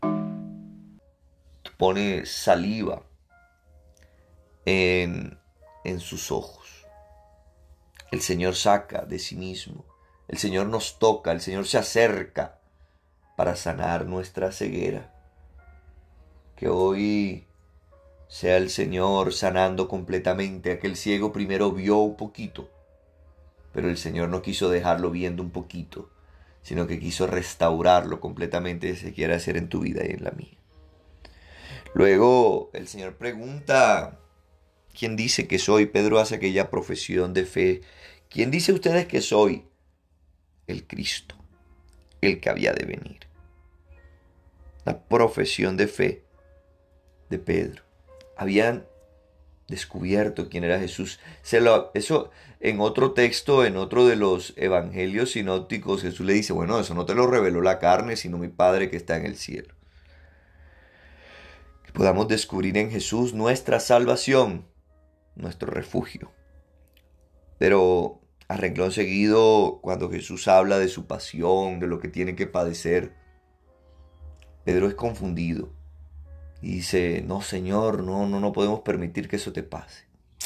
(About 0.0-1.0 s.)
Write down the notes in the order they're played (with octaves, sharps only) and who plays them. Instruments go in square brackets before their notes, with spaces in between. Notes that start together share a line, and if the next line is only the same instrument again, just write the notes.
[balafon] E3 G#3 D#4 F#4 E5 D6